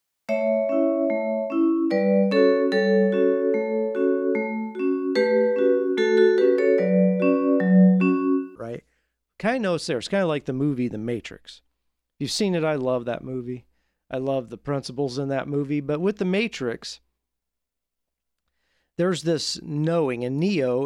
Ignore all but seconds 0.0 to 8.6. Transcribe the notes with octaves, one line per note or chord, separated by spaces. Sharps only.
A3 C#5 E5
C#4 E4
A3
C#4 E4
G3 B4 D5
C#4 F#4 A4 C#5
G3 A4 C#5
C#4 F#4
A3
C#4 F#4
A3
C#4 F#4
A3 G4 B4
C#4 F#4
A3 F#4 A4
F#4 A4
C#4 F#4 G4 B4
A4 C#5
F#3 B4 D5
C#4 F#4
F#3
C#4 F#4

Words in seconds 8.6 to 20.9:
right? Kind of know it's there. It's kind of like the movie The Matrix. You've seen it. I love that movie. I love the principles in that movie. But with The Matrix, there's this knowing, and Neo